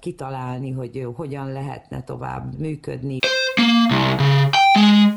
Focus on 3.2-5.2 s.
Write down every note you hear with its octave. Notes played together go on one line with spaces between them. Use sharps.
C5
A#3
C2
C#3
G5
G#3